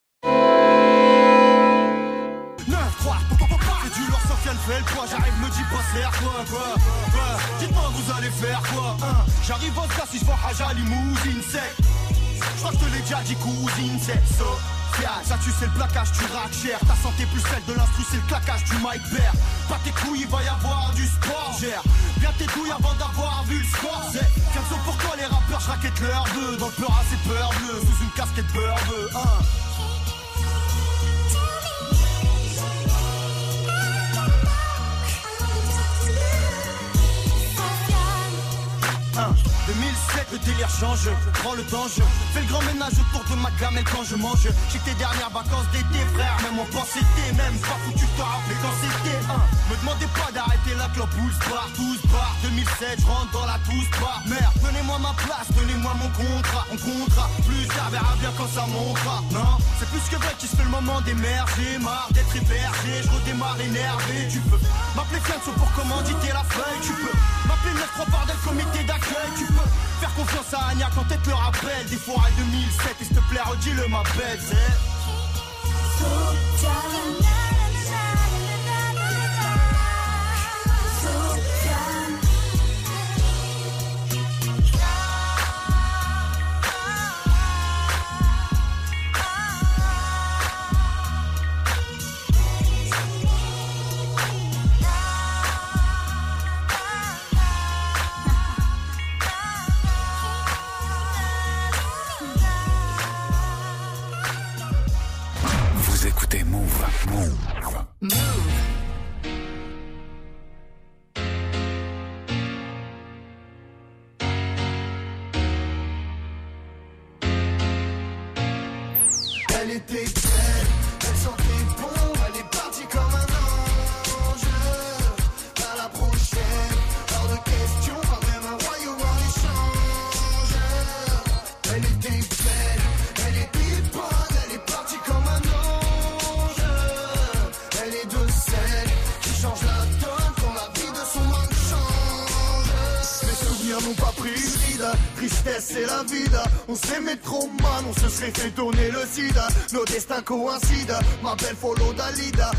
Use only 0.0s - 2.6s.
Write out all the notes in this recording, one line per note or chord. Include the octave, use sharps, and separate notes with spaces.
D2 C4 E4 B4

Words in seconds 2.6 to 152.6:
9 3 C'est du lourd Sofiane fait le poids. J'arrive me dis pas c'est quoi quoi. Dites-moi vous allez faire quoi? J'arrive au cas si je vois Haja limousine sec je crois que je te l'ai déjà dit cousine c'est Sofiane Ça tu sais le plaquage rates cher. Ta santé plus celle de l'instru c'est le claquage du mic bear Pas tes couilles il va y avoir du sport Gère. Bien tes douilles avant d'avoir vu le score C'est pour pourquoi les rappeurs. Je raquette leur deux Dans le peur assez peur bleu Sous une casquette peur bleu hein. 2007, le délire change, prends le danger. Fais le grand ménage autour de ma gamelle quand je mange. J'ai tes dernières vacances d'été, frère. Même en pensée même pas foutu de te rappeler quand c'était un. Me demandez pas d'arrêter la clope ou bar, tous bar. 2007, je rentre dans la tous bar. Merde, donnez-moi ma place, donnez-moi mon contrat. On contrat, plus tard, verra bien quand ça montera. Non, c'est plus que vrai qui se fait le moment d'émerger. Marre d'être hébergé, je redémarre énervé. Tu peux m'appeler Fianso pour commanditer la feuille. Tu peux m'appeler 9-3 par des comité d'accueil. Tu peux faire confiance à Anya quand elle te rappelle des forêts 2007. Et s'il te plaît, redis-le ma belle, c'est. Destins coïncident, ma belle follow Dalida.